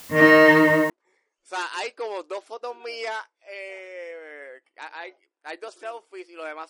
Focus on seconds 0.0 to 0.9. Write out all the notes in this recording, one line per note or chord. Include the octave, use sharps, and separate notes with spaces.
D#3 D#4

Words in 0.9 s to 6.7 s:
O sea, hay como dos fotos mías, eh, hay, hay dos selfies y los demás